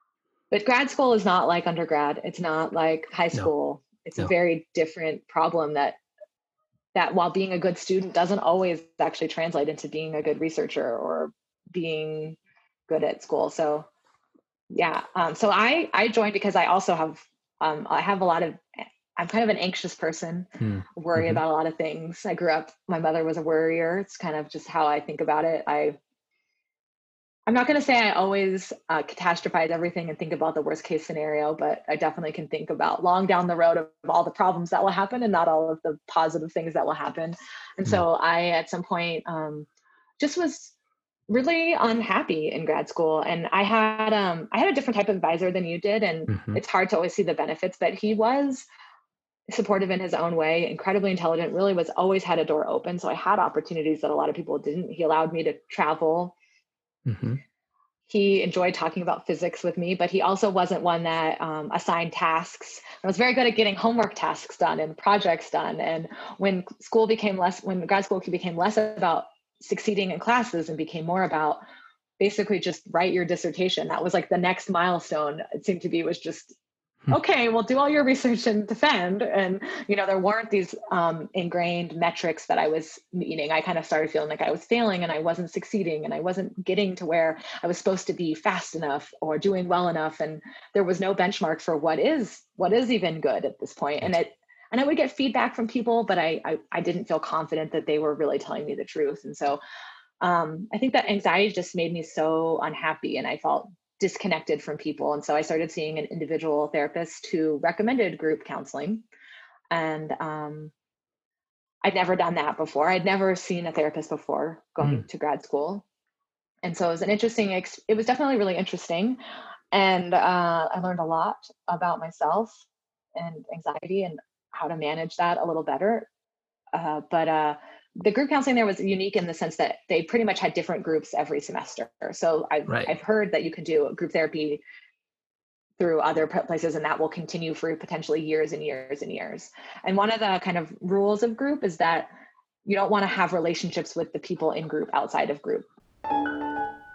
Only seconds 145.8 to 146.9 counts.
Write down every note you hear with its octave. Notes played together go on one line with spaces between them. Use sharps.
A5
D2 D3 A3 G#5
F#6
A5
G#5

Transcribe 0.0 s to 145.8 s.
but grad school is not like undergrad. It's not like high school. it's no. a very different problem that that while being a good student doesn't always actually translate into being a good researcher or being good at school. So yeah, um, so I I joined because I also have um, I have a lot of I'm kind of an anxious person, hmm. worry mm-hmm. about a lot of things. I grew up, my mother was a worrier. It's kind of just how I think about it. I I'm not going to say I always uh, catastrophize everything and think about the worst case scenario, but I definitely can think about long down the road of all the problems that will happen and not all of the positive things that will happen. And so hmm. I, at some point, um, just was really unhappy in grad school, and I had um, I had a different type of advisor than you did, and mm-hmm. it's hard to always see the benefits. But he was supportive in his own way, incredibly intelligent. Really was always had a door open, so I had opportunities that a lot of people didn't. He allowed me to travel Mm-hmm. He enjoyed talking about physics with me, but he also wasn't one that um, assigned tasks. I was very good at getting homework tasks done and projects done. And when school became less, when grad school became less about succeeding in classes and became more about basically just write your dissertation, that was like the next milestone. It seemed to be was just. Okay well do all your research and defend. And you know there weren't these um, ingrained metrics that i was meeting. I kind of started feeling like i was failing and i wasn't succeeding and i wasn't getting to where i was supposed to be fast enough or doing well enough. And there was no benchmark for what is what is even good at this point. And it and i would get feedback from people but i i, I didn't feel confident that they were really telling me the truth. And so um, i think that anxiety just made me so unhappy and i felt disconnected from people. And so I started seeing an individual therapist who recommended group counseling. And um, I'd never done that before. I'd never seen a therapist before going mm. to grad school. And so it was an interesting, ex- it was definitely really interesting. And uh, I learned a lot about myself and anxiety and how to manage that a little better. Uh, but uh, the group counseling there was unique in the sense that they pretty much had different groups every semester. So I've, right. I've heard that you can do group therapy through other places and that will continue for potentially years and years and years. And one of the kind of rules of group is that you don't want to have relationships with the people in group outside of group,